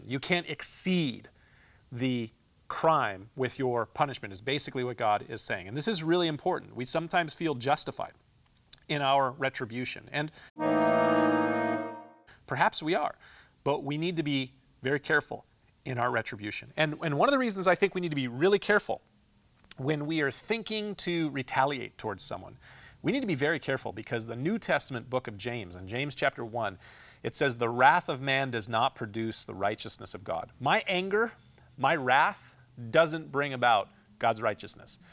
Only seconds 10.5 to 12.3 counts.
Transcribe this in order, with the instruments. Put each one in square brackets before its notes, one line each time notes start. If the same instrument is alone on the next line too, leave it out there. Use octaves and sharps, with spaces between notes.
[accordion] A2 E3 A#3 D#4